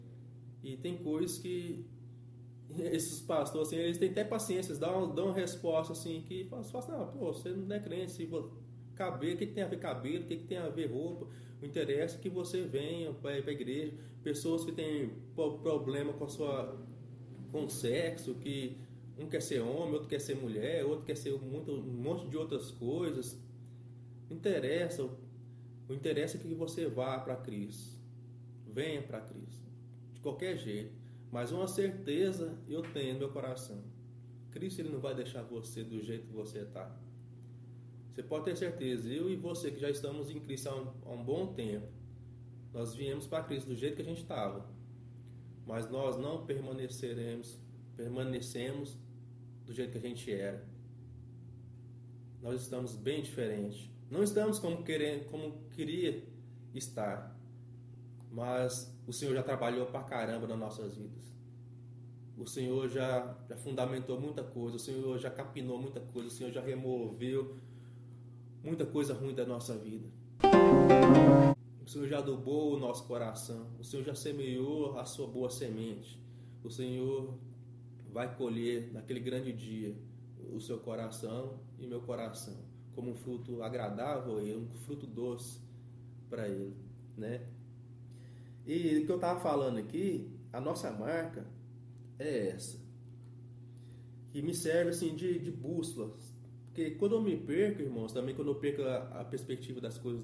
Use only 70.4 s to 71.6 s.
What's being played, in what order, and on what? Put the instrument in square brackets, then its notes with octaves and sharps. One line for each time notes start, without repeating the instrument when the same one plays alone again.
[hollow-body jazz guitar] G4
[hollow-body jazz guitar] F3 F4 [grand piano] G3
[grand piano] C#3
[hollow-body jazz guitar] G3 G4 [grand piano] C4
[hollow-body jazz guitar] F3 F4
[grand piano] C#3
[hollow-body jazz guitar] D#3 D#4
[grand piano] C#3